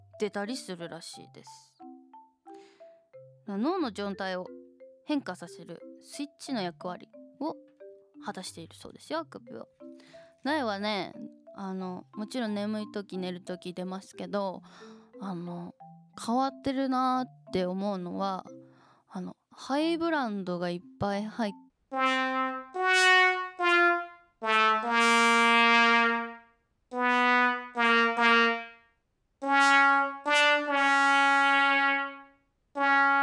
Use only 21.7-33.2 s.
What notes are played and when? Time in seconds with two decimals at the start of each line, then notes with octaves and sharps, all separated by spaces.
21.93 C4
22.76 F#4
23.59 F4
24.42 A3
24.84 A#3
26.93 B3
27.76 A#3
28.17 A#3
29.43 C#4
30.26 D4
30.68 C#4
32.76 C#4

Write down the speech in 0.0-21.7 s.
出たりするらしいです。脳の状態を変化させるスイッチの役割を果たしているそうですよあくびは苗はね。あのもちろん眠い時寝る時出ますけどあの変わってるなって思うのはあのハイブランドがいっぱい入っ